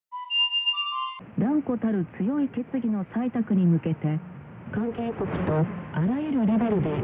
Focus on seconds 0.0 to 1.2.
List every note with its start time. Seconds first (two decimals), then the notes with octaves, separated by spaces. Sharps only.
0.12 B5
0.30 F7
0.73 D6
0.91 C6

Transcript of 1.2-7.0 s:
断固たる強い決議の採択に向けて関係国とあらゆるレベルで